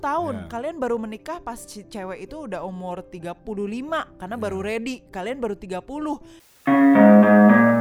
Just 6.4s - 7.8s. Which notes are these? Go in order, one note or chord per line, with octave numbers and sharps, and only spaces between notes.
C#3
G#2
G#2
A#2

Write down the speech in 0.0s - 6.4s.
10 tahun. Ya. Kalian baru menikah pas si cewek itu udah umur 35 karena Iya. baru ready. Kalian baru 30.